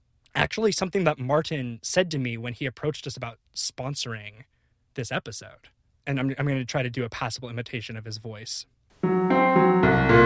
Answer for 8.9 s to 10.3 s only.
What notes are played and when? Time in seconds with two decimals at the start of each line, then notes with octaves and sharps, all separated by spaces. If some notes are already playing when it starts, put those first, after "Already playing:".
9.03 F#3
9.30 C4
9.56 F#3
9.83 C2
10.09 A#2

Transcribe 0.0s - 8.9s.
actually something that Martin said to me when he approached us about sponsoring this episode. And I'm I'm going to try to do a passable imitation of his voice.